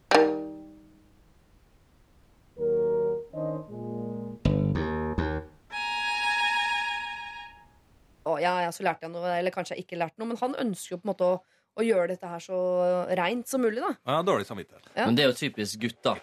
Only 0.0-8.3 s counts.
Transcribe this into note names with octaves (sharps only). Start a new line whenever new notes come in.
D#3 G3
D#2 F#3 A#4
D#3 C#4 D4 C5 C#5 D#5
A#2 G#3
G1
D#2
D#2
G#5 A#5